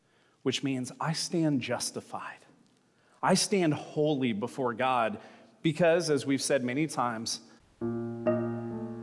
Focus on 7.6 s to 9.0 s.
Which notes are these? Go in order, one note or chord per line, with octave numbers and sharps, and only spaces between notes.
A#2
A#2 D#5
A3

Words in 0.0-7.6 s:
which means I stand justified. I stand holy before God because, as we've said many times,